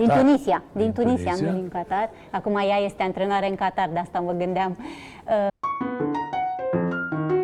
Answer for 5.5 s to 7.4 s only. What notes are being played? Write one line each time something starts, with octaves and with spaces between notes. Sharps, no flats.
C#6
B3
D3
A#5
F#5
C5
F2
F6
D#3
F#4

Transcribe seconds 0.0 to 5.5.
din Tunisia, din, Din Tunisia, Tunisia? nu din Qatar. Acum ea este antrenare în Qatar, de asta mă gândeam, uh,